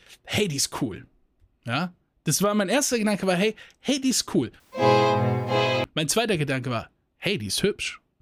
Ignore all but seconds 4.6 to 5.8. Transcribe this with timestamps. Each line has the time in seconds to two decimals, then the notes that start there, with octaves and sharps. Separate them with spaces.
4.77 G#2 B2 E4 G#4 C5
5.14 G#2 B2
5.49 G#2 B2 E4 G#4 C5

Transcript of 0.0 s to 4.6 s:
hey, die ist cool. Ja, das war mein erster Gedanke war, hey, hey, die ist cool.